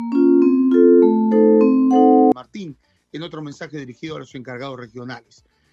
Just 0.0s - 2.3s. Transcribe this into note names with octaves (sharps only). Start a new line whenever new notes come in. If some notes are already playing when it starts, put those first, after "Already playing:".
Already playing: A#3
C#4 F4
C4
F4 A4
A3
D#4 A4 C5
C4
D#4 A4 C5 F#5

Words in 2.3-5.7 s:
Martín, en otro mensaje dirigido a los encargados regionales.